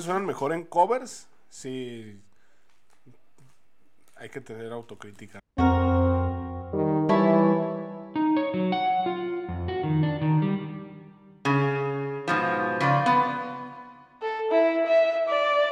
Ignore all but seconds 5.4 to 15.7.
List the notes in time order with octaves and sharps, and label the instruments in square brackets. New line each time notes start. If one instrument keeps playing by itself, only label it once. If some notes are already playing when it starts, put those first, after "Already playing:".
[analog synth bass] F2 [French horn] C4 [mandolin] F#4 A#4
[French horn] D#3 [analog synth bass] G3
[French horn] E3 [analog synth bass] G3 [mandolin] E4 C#5 A5
[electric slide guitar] D#4
C#5
F#3
F#5
F4
F2
F#4
D#3
D4
D#3
G3
[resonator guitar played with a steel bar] C#3
G#2 B2 F3
C#3 F4 D5
B3
[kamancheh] A4
E4
E5
D5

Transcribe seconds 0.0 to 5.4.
suenan mejor en covers, sí. Hay que tener autocrítica,